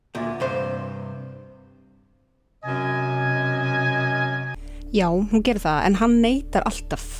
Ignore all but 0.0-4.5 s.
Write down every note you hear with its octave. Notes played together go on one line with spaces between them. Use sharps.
D2 A#2
G2 C3 C5
F#2 C3 D#5 G#5